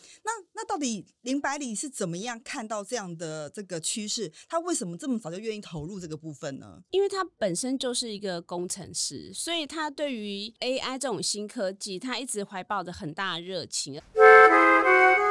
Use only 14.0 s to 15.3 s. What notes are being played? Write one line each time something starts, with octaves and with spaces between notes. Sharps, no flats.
A4 C5 F#5
E4 G#4 C5
F#4 C5 F#5
G#4